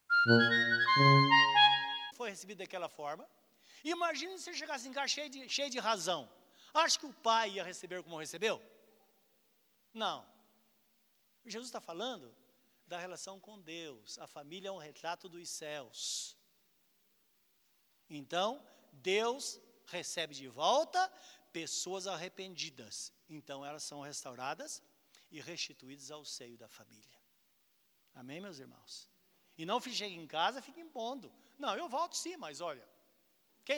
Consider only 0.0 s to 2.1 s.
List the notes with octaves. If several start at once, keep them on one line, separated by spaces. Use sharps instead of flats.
F6
A#2 F#6
G#6
A#6
F#6
G#6
C6
C#3
A#5
G#5